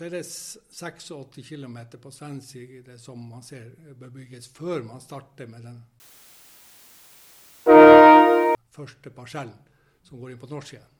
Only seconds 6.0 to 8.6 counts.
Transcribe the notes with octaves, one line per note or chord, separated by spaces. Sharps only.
D#4 F4 A#4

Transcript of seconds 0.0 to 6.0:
Så er det 86 km på svensk side som man ser bør bygges før man starter med den